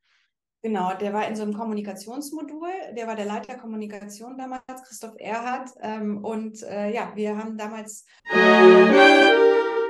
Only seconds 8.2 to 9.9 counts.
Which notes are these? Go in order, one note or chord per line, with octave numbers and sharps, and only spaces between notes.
F#3 A3 F#4 D#5 G#5 A#5
D4 E4 G4 C#5 G5
G4 A#4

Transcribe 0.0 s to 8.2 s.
Genau, der war in so einem Kommunikationsmodul, der war der Leiter Kommunikation damals, Christoph Erhardt. Ähm, und äh, ja, wir haben damals